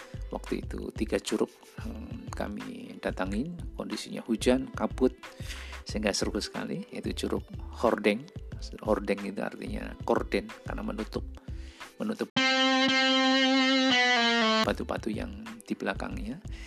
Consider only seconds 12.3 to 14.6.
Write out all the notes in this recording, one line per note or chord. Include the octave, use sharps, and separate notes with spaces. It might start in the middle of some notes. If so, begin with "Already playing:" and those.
C4
C4
B3
A#3
A3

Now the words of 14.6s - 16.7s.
batu-batu yang di belakangnya.